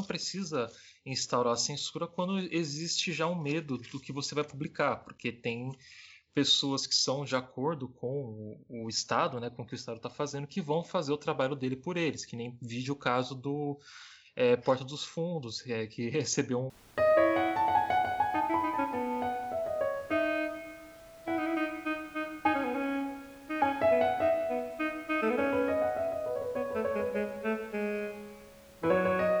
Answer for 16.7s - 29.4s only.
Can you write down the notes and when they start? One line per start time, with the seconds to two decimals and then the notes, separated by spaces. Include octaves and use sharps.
16.98 D#5
17.16 E4 C#5
17.36 F#5
17.56 A5
17.68 F#5
17.75 G#5
17.90 F#5
18.05 F#5
18.20 G#5
18.34 D#4 A5
18.49 E4
18.54 B5
18.64 D#4
18.73 C#4 A5
18.93 B3 A5
19.22 F#5
19.52 E5
19.66 D#5
19.81 C#5
20.10 D#4 E5
21.27 E4 F#5
21.38 D#4
21.47 E4
21.57 D#4
21.86 D#4
22.15 D#4
22.45 D#4 G#5
22.55 C#4
22.64 B3
22.75 C#4
23.50 D#4
23.62 C#4 G#5
23.81 E5
23.91 B3
24.01 F#5
24.20 D#4 E5
24.50 B3
24.80 D#4
25.09 D#4
25.22 A3
25.30 B3
25.38 C#4 C#5
25.53 B4
25.68 D#5
25.82 F#5
25.96 E5
26.12 D#5
26.26 B4
26.36 C#5
26.41 B4
26.55 B3 C#5
26.71 A3 B4
26.85 C#5
26.95 G#3
26.99 B4
27.14 G#3 C#5
27.44 A3
27.73 G#3
28.83 E3 B4
28.90 F#3 C#5
29.05 C#5
29.19 D#5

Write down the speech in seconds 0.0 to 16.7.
precisa instaurar a censura quando existe já um medo do que você vai publicar, porque tem pessoas que são de acordo com o, o Estado, né, com o que o Estado está fazendo, que vão fazer o trabalho dele por eles, que nem vide o caso do é, Porta dos Fundos, é, que recebeu um